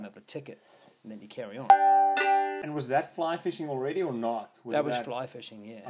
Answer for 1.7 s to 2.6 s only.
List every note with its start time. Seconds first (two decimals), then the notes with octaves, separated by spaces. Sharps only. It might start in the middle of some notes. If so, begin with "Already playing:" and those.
Already playing: D4 G4 G5
2.17 D4 G4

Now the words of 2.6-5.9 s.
and was that fly fishing already or not? that was fly fishing, yeah.